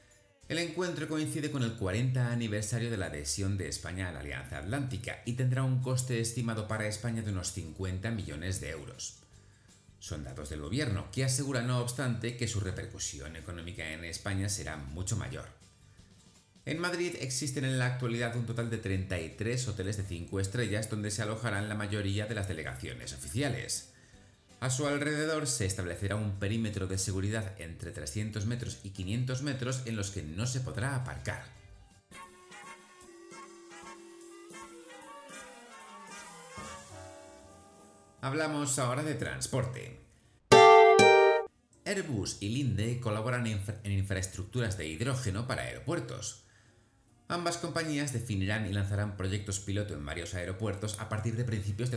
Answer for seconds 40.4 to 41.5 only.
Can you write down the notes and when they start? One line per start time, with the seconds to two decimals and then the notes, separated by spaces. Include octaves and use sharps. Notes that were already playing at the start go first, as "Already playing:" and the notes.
40.52 G4 A4 F5
40.99 A#4 D#5 G5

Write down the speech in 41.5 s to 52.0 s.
Airbus y Linde colaboran en infraestructuras de hidrógeno para aeropuertos. Ambas compañías definirán y lanzarán proyectos piloto en varios aeropuertos a partir de principios de